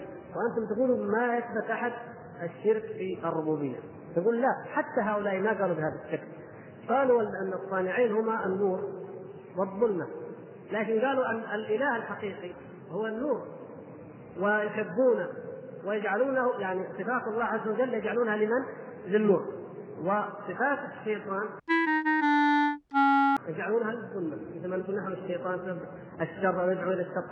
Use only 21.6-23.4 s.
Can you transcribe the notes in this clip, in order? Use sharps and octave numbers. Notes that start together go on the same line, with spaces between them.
E4
D#4
D#4
D4
C#4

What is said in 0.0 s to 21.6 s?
وأنتم تقولوا ما يثبت أحد الشرك في الربوبية. تقول لا حتى هؤلاء ما قالوا بهذا الشكل. قالوا ان الصانعين هما النور والظلمة. لكن قالوا أن الإله الحقيقي هو النور. ويحبونه ويجعلونه يعني صفات الله عز وجل يجعلونها لمن؟ للنور. وصفات الشيطان